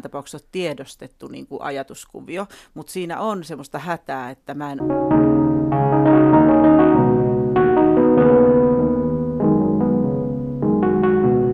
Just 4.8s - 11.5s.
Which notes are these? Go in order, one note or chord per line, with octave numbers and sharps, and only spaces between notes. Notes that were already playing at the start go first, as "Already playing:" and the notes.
Already playing: D#2 C#3 D#4 F#4
C#4
D#2 C#3 D#4
C#2 C#3 C#4
D#4
D#4
F#4
D#2 D#3 D#4
C#4
D#4
F#4
C#2 B2
D#2 D#3 F#4
D#4
B3
D#2 C#3 B3
D#2 D#3
F#2 D#3 G#3
F#3
B3
C#2 C#3
F#2 D#3 G#3
F#4
F#4
C#2 B2